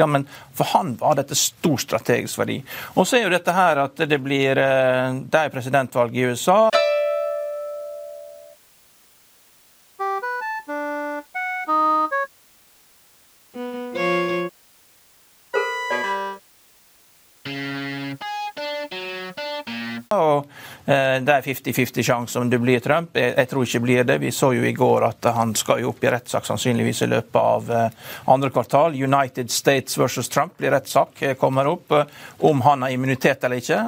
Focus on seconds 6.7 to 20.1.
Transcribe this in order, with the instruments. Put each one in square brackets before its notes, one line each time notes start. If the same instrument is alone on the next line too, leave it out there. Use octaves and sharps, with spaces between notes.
[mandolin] D5 E5 E6
[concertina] G4
B4
A5
D4
F#5
D#4
C#5
[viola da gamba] B3
F3 F4 C#5
[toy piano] A4 A#4 C5 [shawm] B5
[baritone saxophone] B2 [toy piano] D5
[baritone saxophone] G3
[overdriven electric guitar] C#3
G#4
D4
F#3
D4
A#2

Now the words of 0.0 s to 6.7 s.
Da. Men for han var dette stor strategisk verdi. Og så er jo dette her at det blir eh, Det er presidentvalg i USA,